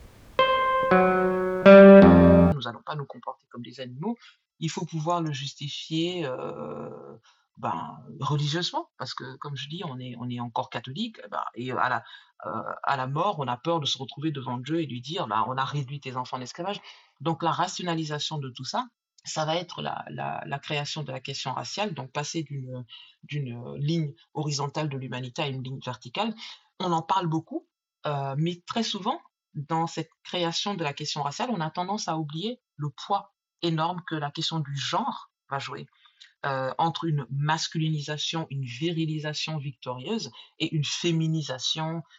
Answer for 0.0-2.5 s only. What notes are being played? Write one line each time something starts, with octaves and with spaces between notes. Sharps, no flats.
C5
F#3
G3
F2